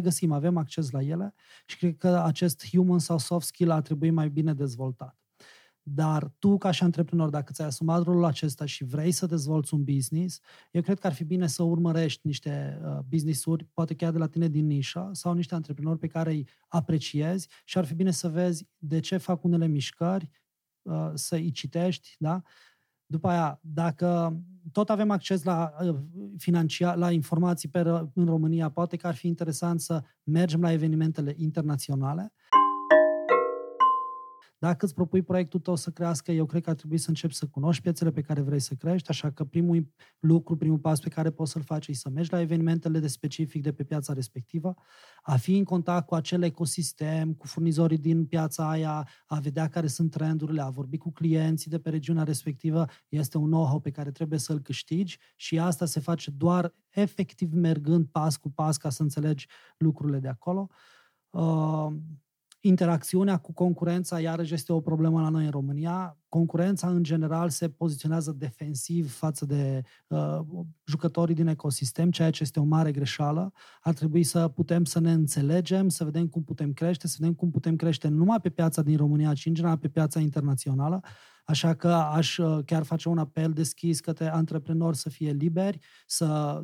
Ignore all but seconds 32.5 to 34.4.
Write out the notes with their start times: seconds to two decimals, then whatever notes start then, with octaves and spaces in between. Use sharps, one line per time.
32.53 D4 G4 C6
32.91 D4 F4 D#5
33.29 G4 A#4 B4 F5
33.80 C6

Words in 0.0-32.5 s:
găsim, avem acces la ele și cred că acest human sau soft skill ar trebui mai bine dezvoltat. Dar tu, ca și antreprenor, dacă ți-ai asumat rolul acesta și vrei să dezvolți un business, eu cred că ar fi bine să urmărești niște uh, business-uri, poate chiar de la tine din nișă, sau niște antreprenori pe care îi apreciezi și ar fi bine să vezi de ce fac unele mișcări, uh, să îi citești, da? După aia, dacă tot avem acces la, uh, financiar, la informații pe, în România, poate că ar fi interesant să mergem la evenimentele internaționale,